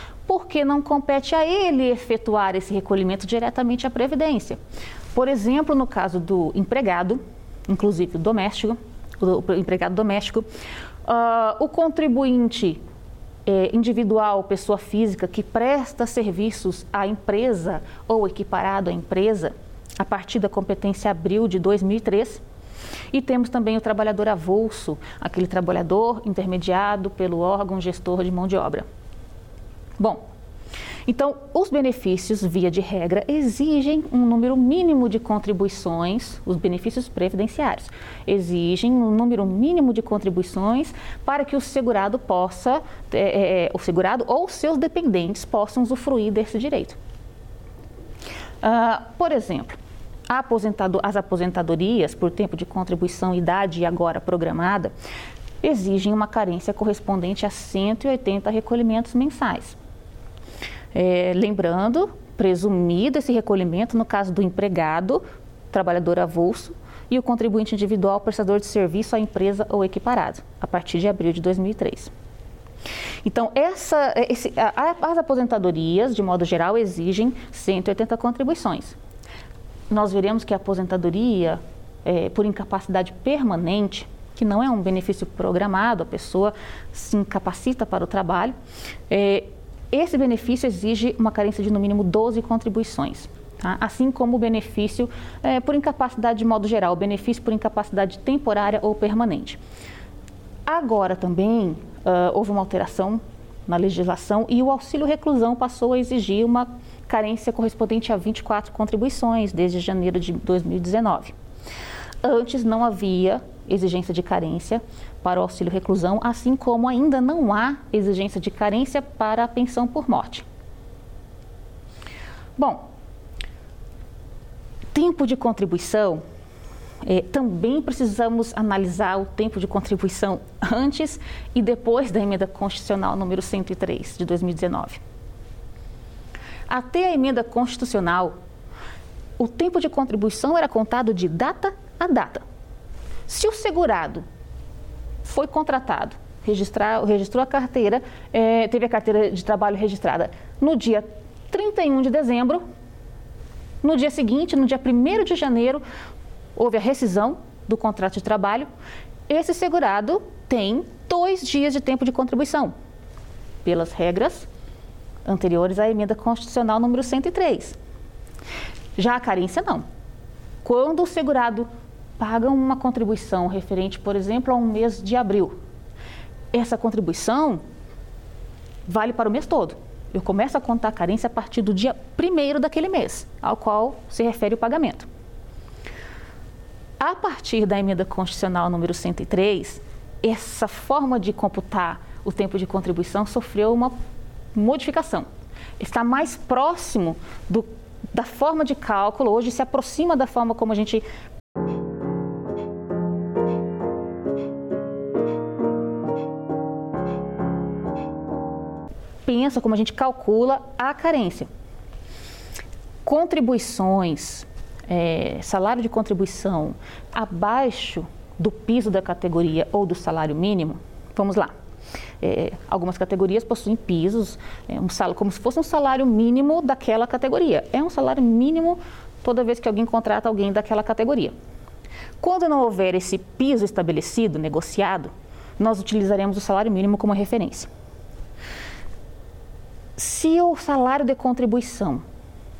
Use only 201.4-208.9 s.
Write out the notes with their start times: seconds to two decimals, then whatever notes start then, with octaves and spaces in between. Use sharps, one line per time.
201.56 D#2 C#3 F3
202.01 D#2 C#3 F3
202.45 F2 F3 G#3
202.90 F2 F3 G#3
203.35 F2 F3 G#3 F4 A#4
203.80 F2 F3 G#3 F4 A#4
204.24 C#3 G#3 C#4
204.69 C#3 G#3 C#4
205.14 A#2 A#3 D#4 A#4
205.59 A#2 A#3 D#4 A#4
206.04 D#3 C#4 A#4
206.49 D#3 C#4 A#4
206.93 C#2 C#3 F3 C#4 G#4
207.38 C#2 C#3 F3 C#4 G#4
207.84 D#2 D#3 C#4
208.28 D#2 D#3 C#4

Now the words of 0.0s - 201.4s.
porque não compete a ele efetuar esse recolhimento diretamente à Previdência. Por exemplo, no caso do empregado, inclusive doméstico, o empregado doméstico, uh, o contribuinte é, individual, pessoa física que presta serviços à empresa ou equiparado à empresa a partir da competência abril de 2003. E temos também o trabalhador avulso, aquele trabalhador intermediado pelo órgão gestor de mão de obra. Bom, então, os benefícios, via de regra, exigem um número mínimo de contribuições, os benefícios previdenciários, exigem um número mínimo de contribuições para que o segurado possa, é, é, o segurado ou seus dependentes possam usufruir desse direito. Uh, por exemplo, aposentado, as aposentadorias por tempo de contribuição, idade e agora programada, exigem uma carência correspondente a 180 recolhimentos mensais. É, lembrando, presumido esse recolhimento no caso do empregado, trabalhador avulso, e o contribuinte individual prestador de serviço à empresa ou equiparado, a partir de abril de 2003. Então, essa, esse, a, as aposentadorias, de modo geral, exigem 180 contribuições. Nós veremos que a aposentadoria é, por incapacidade permanente, que não é um benefício programado, a pessoa se incapacita para o trabalho, é, esse benefício exige uma carência de no mínimo 12 contribuições. Tá? Assim como o benefício é, por incapacidade de modo geral, o benefício por incapacidade temporária ou permanente. Agora também uh, houve uma alteração na legislação e o auxílio reclusão passou a exigir uma carência correspondente a 24 contribuições desde janeiro de 2019. Antes não havia exigência de carência para o auxílio reclusão, assim como ainda não há exigência de carência para a pensão por morte. Bom, tempo de contribuição, é, também precisamos analisar o tempo de contribuição antes e depois da emenda constitucional número 103 de 2019. Até a emenda constitucional, o tempo de contribuição era contado de data a data. Se o segurado foi contratado, registrar, registrou a carteira, é, teve a carteira de trabalho registrada no dia 31 de dezembro, no dia seguinte, no dia 1 de janeiro, houve a rescisão do contrato de trabalho, esse segurado tem dois dias de tempo de contribuição, pelas regras anteriores à emenda constitucional número 103. Já a carência não. Quando o segurado paga uma contribuição referente, por exemplo, a um mês de abril, essa contribuição vale para o mês todo. Eu começo a contar a carência a partir do dia primeiro daquele mês, ao qual se refere o pagamento. A partir da emenda constitucional número 103, essa forma de computar o tempo de contribuição sofreu uma modificação. Está mais próximo do, da forma de cálculo, hoje se aproxima da forma como a gente